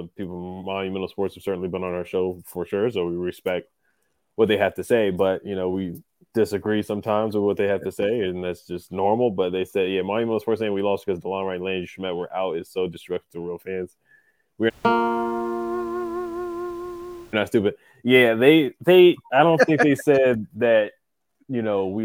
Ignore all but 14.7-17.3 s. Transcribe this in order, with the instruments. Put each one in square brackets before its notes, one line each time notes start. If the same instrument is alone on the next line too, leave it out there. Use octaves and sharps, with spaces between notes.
[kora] A#3 [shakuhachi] F4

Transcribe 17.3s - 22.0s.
not stupid. Yeah, they they I don't think they said that you know we